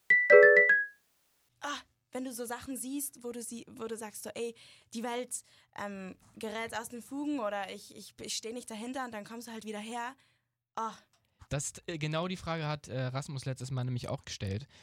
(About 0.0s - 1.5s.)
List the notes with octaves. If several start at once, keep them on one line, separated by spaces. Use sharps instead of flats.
B6
G#4 B4 D5 B6
A6
B6
G#6